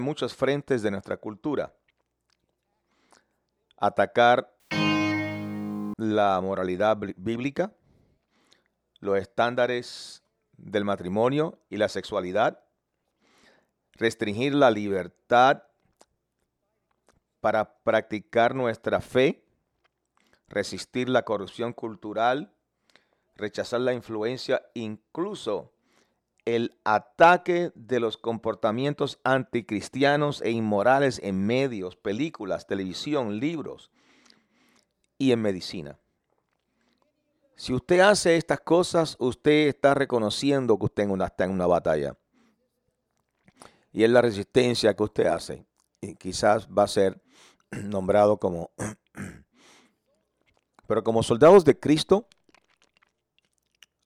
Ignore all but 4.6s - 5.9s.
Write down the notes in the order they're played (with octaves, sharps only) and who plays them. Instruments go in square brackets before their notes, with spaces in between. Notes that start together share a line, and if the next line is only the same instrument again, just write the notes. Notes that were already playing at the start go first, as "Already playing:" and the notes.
[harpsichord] G#2 D#3 G#3 [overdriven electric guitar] D#4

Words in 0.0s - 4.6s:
en muchos frentes de nuestra cultura. Atacar